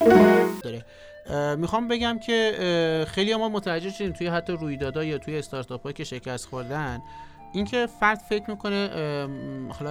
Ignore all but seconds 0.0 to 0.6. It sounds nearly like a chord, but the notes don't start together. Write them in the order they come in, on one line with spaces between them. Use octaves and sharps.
E4 A#3 F#4 F#3 G#3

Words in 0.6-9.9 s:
داره. می‌خوام بگم که خیلی ما متوجه شدیم توی حتی رویدادها یا توی استارتاپ که شکست خوردن اینکه فرد فکر می‌کنه حالا